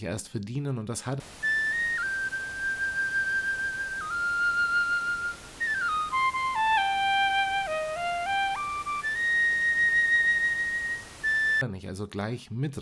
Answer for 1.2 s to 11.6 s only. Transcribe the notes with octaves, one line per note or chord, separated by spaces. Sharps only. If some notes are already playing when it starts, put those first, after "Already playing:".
A6
A#6
F6
G6
G6
D#6
F6
A#6
A6
G6
F6
D#6
C6
C6
A5
G5
D#5
F5
G5
D6
D6
A6
A#6
A6